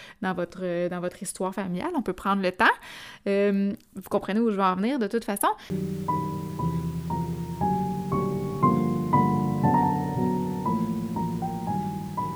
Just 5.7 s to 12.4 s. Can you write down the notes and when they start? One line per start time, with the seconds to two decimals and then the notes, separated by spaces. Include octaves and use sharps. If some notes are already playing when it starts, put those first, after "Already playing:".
Already playing: F#2 D#3 G3
6.08 F#2 D#3 G3 B5
6.58 E2 C3 F3 B5
7.10 E2 C3 F3 A#5
7.60 F#1 F#2 D3 G3 G#5
8.11 F#1 F#2 D3 G3 C#6
8.62 G2 D3 F3 A#3 C6
9.12 G2 D3 F3 A#3 B5
9.63 F#2 D3 F#3 B3 A5
9.74 A#5
9.83 A5
10.14 F#2 D3 F#3 B3
10.65 A1 A2 F3 A#3 B5
11.16 A1 A2 F3 A#3 A#5
11.42 G5
11.67 G2 D#3 F#3 G#5
12.17 D#3 F#3 B5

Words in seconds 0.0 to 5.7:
dans votre, euh, dans votre histoire familiale. On peut prendre le temps. vous comprenez où je veux en venir de toute façon.